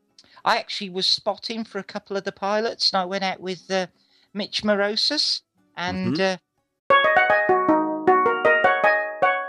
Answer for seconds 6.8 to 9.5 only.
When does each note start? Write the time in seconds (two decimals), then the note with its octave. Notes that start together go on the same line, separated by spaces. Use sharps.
6.90 C#5
7.04 D#5
7.17 F#5
7.30 D#5 G#5
7.49 F#4
7.69 D#4
8.07 F#4
8.26 A#4
8.45 A#4 D#5
8.64 C#5 F#5
8.84 D#5 G#5
9.22 C#5 F#5